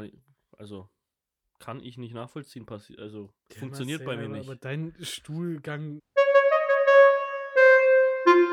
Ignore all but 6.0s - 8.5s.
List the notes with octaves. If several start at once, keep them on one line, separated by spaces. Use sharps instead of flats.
C#5
C#5
D#5
C#5
C#5
C5
F4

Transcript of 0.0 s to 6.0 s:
ich, also, kann ich nicht nachvollziehen. Also, funktioniert Ja, bei mir nicht. Aber dein Stuhlgang